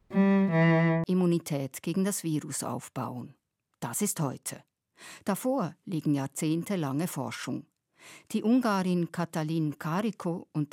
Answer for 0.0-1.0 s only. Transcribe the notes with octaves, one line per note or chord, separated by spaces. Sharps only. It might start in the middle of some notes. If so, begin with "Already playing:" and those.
G3
E3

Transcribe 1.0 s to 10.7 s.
Immunität gegen das Virus aufbauen. Das ist heute. Davor liegen jahrzehntelange Forschung. Die Ungarin Katalin Kariko und